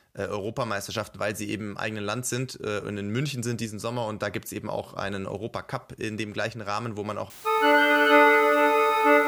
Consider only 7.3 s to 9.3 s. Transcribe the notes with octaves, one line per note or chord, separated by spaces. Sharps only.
A4 D#6
D4 F#6
F#6
D4 G6
D#6
A4 F#6
F#6
D4 D#6
A4
D4
A4
A4
A4
D4